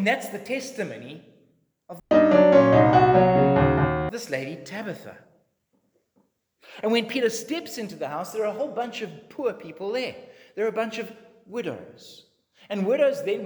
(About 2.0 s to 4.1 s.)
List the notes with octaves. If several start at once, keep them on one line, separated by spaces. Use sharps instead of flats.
G2 D#4
F#3 D4
A#2 C#4
C2 D#4
C2 F#4
F#3
C#3
D#2
D#2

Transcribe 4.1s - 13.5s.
this lady, Tabitha. And when Peter steps into the house, there are a whole bunch of poor people there. There are a bunch of widows. And widows then